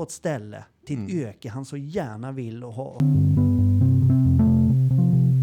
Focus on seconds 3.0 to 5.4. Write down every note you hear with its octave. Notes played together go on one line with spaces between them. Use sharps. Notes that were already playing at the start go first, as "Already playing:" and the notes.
Already playing: D3 C4
G2
G2 B3
G2
C3 C4
C3
C4
F2
A3
C3
C3
C3
F3
C3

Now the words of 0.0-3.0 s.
ett ställe till ett yrke han så gärna vill och har,